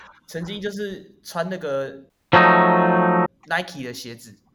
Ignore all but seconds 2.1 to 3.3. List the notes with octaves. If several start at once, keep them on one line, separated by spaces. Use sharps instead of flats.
F3 F#3 A3 D#4